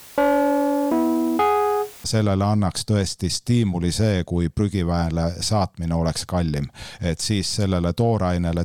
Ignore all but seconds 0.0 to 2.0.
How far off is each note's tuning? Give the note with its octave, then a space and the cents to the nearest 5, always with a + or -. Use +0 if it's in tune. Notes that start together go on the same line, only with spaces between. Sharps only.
D4 -45 C5 +0
B3 -5 E4 -20
G#4 +0 F#5 +0